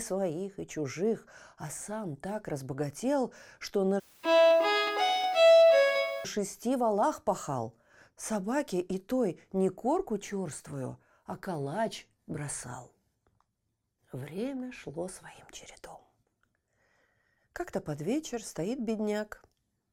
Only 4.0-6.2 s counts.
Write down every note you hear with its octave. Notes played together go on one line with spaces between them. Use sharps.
E4
G#4
F#5
E5
C#5